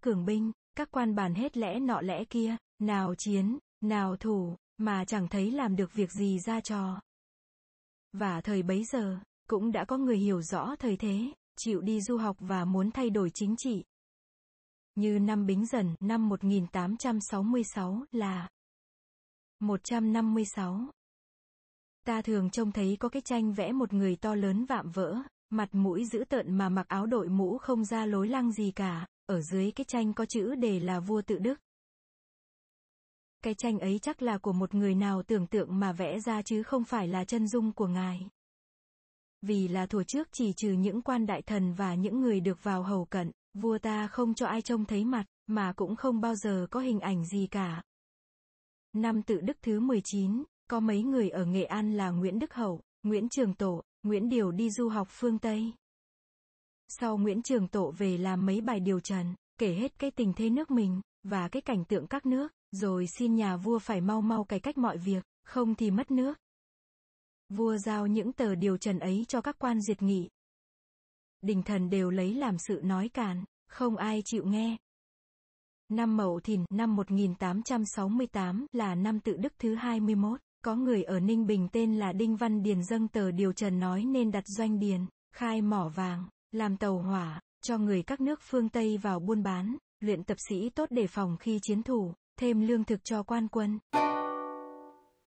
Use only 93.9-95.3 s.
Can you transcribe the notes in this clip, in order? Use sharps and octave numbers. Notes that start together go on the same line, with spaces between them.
D4 F#4 B4 D5 D#5 G5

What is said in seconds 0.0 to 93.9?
cường binh, các quan bàn hết lẽ nọ lẽ kia, nào chiến, nào thủ, mà chẳng thấy làm được việc gì ra trò. và thời bấy giờ, cũng đã có người hiểu rõ thời thế, chịu đi du học và muốn thay đổi chính trị. Như năm Bính Dần, năm 1866 là 156. Ta thường trông thấy có cái tranh vẽ một người to lớn vạm vỡ, mặt mũi dữ tợn mà mặc áo đội mũ không ra lối lăng gì cả, ở dưới cái tranh có chữ đề là vua tự đức. Cái tranh ấy chắc là của một người nào tưởng tượng mà vẽ ra chứ không phải là chân dung của ngài. Vì là thủa trước chỉ trừ những quan đại thần và những người được vào hầu cận, vua ta không cho ai trông thấy mặt, mà cũng không bao giờ có hình ảnh gì cả. Năm tự đức thứ 19, có mấy người ở Nghệ An là Nguyễn Đức Hậu, Nguyễn Trường Tổ, Nguyễn Điều đi du học phương Tây. Sau Nguyễn Trường Tộ về làm mấy bài điều trần, kể hết cái tình thế nước mình, và cái cảnh tượng các nước, rồi xin nhà vua phải mau mau cải cách mọi việc, không thì mất nước. Vua giao những tờ điều trần ấy cho các quan duyệt nghị. Đình thần đều lấy làm sự nói càn, không ai chịu nghe. Năm Mậu Thìn, năm 1868 là năm tự đức thứ 21, có người ở Ninh Bình tên là Đinh Văn Điền dâng tờ điều trần nói nên đặt doanh điền, khai mỏ vàng, làm tàu hỏa, cho người các nước phương Tây vào buôn bán, luyện tập sĩ tốt để phòng khi chiến thủ, thêm lương thực cho quan quân,